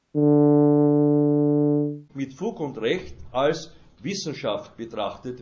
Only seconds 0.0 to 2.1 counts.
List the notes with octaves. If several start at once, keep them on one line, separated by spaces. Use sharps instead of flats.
D3